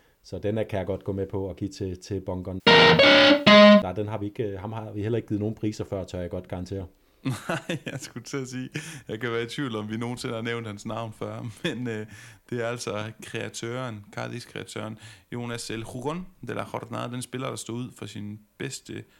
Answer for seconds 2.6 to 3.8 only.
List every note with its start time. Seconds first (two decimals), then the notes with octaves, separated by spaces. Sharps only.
2.67 E2 A#4
2.99 D4 C#5
3.47 G#3